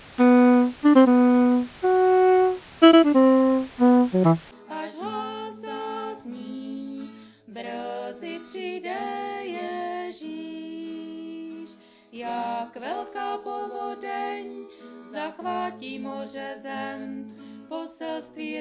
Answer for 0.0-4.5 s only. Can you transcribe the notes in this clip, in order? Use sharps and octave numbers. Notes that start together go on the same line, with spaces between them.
B3
D4
C4
B3
F#4
E4
E4
D4
C4
B3
F#3
E3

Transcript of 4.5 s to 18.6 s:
až hlas zazní, brzy přijde Ježíš. Jak velká povodeň zachvátí moře zem, poselství